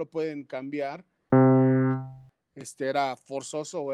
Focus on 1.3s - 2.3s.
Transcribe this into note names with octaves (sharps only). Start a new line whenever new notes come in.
C3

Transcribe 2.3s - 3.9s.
Este era forzoso o